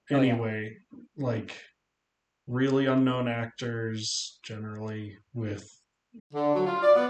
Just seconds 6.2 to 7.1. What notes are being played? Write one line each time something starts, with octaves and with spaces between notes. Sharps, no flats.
D3
F#3
F4
D5
B3